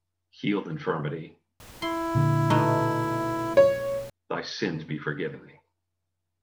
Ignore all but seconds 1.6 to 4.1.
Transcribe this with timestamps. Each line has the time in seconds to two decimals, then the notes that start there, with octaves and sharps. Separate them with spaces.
1.82 E4 C6
2.15 A#2 D3
2.50 B2 A3 D#4
3.57 C#5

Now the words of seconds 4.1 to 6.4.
thy sins be forgiven thee.